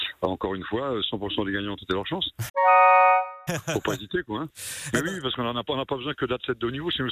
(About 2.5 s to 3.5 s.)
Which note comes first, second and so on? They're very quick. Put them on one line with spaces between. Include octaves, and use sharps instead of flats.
C#5 A#5 F#5 D#6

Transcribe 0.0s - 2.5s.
encore une fois, 100% des gagnants ont été leur chance.